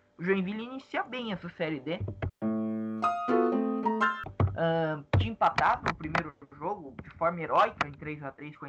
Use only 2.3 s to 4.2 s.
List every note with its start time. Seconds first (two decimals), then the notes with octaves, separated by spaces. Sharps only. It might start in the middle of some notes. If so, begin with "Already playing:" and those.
2.42 A2
3.02 F5 D#6
3.28 B3 F4 F#4 A4
3.52 A3 C4
3.83 A3 A#5
4.01 C6 E6 F6 G6 A6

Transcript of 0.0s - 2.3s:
o Joinville inicia bem essa Série D,